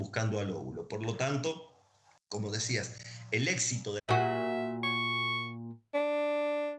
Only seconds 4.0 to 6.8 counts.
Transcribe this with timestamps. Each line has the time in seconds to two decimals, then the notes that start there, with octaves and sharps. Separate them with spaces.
4.09 A#2 F#4 E5
4.84 C#6
5.94 D4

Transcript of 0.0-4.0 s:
buscando al óvulo. Por lo tanto, como decías, el éxito de